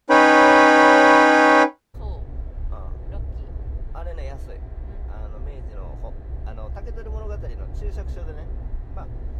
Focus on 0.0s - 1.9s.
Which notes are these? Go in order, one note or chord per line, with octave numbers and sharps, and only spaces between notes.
C#4 D#4 B4 C#5 G5 B5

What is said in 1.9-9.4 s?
そう。うん。ラッキー。あれね安い。うん。あの明治のほ注釈書でねまあ